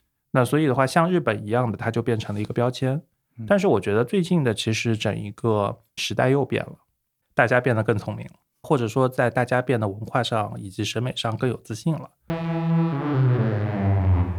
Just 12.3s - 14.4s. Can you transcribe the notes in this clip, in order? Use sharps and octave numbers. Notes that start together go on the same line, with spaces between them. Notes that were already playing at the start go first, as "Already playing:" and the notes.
Already playing: E3
C#3
D3
C3
B2
A2
G#2
G2
F#2
F2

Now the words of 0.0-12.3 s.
那所以的话，像日本一样的，它就变成了一个标签嗯。但是我觉得最近的其实整一个时代又变了，大家变得更聪明了，或者说在大家变得文化上以及审美上更有自信了。